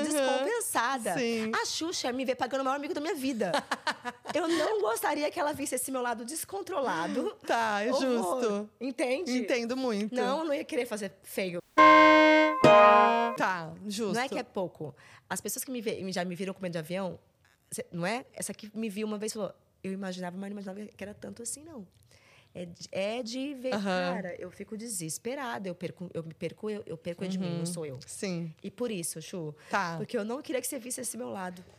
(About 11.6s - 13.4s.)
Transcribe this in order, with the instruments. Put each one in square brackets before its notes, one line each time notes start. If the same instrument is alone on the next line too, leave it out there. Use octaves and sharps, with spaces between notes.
[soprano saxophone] D#4 [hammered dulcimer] C5
[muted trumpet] G#3 [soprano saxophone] A#3 [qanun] D#5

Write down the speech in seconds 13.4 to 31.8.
Tá, justo. Não é que é pouco. As pessoas que me vê, já me viram com medo de avião, não é? Essa aqui me viu uma vez e falou: eu imaginava, mas não imaginava que era tanto assim, não. É de, é de ver, Aham. cara, eu fico desesperada, eu perco, eu me perco, eu, eu perco de mim, não sou eu. Sim. E por isso, Chu, Tá. porque eu não queria que você visse esse meu lado,